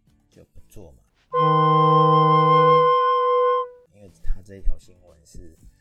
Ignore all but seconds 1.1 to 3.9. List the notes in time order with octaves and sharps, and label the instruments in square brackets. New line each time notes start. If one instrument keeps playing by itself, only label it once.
[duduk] D#3 [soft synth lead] B4 [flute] C6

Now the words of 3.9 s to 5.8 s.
因为他这一条新闻是